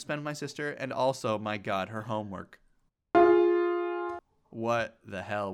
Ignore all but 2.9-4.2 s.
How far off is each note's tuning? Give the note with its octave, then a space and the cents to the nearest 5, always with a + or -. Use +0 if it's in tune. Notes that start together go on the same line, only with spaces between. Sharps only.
F4 +0 G#4 +0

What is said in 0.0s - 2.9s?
spend with my sister, and also, my God, her homework.